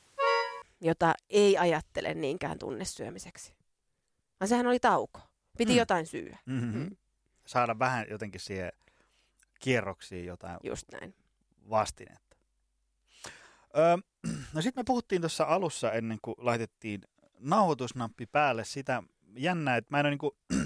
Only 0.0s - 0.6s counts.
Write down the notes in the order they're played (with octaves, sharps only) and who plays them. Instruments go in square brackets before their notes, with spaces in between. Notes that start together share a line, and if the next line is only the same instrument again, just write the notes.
[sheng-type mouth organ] C#5
A#4
B5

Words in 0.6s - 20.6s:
jota ei ajattele niinkään tunnesyömiseksi. Vaan sehän oli tauko. Piti mm. jotain syyä. Mm-hmm. Mm. Saada vähän jotenkin siihen kierroksiin jotain Just näin. vastinetta. Öö, no sitten me puhuttiin tuossa alussa ennen kuin laitettiin nauhoitusnappi päälle sitä jännää, että mä en ole, niin kuin,